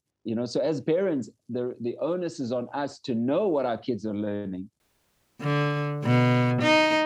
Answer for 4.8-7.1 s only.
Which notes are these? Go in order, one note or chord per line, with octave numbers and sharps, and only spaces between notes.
D3
B2
D#4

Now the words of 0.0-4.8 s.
You know, so as parents, the the onus is on us to know what our kids are learning.